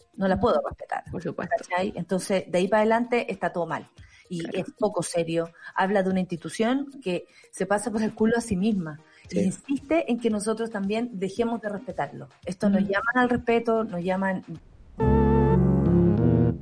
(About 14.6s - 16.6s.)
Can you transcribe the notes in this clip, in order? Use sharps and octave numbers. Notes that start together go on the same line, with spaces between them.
C#2 B3 A4
F#3
G#2 F3
E2 A#2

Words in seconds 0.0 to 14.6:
No la puedo respetar. por supuesto. ¿cachai? Entonces, de ahí para adelante está todo mal. Y Claro. es poco serio. Habla de una institución que se pasa por el culo a sí misma. Sí. Insiste en que nosotros también dejemos de respetarlo. Esto nos Mm. llaman al respeto, nos llaman